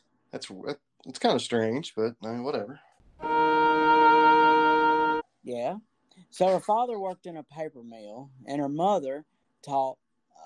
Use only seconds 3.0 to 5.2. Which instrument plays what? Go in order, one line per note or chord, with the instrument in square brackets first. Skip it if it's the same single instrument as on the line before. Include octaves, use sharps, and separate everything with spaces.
[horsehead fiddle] D#4 A#4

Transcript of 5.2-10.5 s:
Yeah. So her father worked in a paper mill, and her mother taught